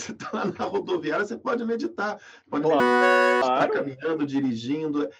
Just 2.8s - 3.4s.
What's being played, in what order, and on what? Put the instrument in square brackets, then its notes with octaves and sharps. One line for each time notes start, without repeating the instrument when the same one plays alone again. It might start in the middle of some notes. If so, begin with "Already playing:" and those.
Already playing: [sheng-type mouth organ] B3 F#4
C#5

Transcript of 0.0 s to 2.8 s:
Você está lá na rodoviária, você pode meditar, pode claro.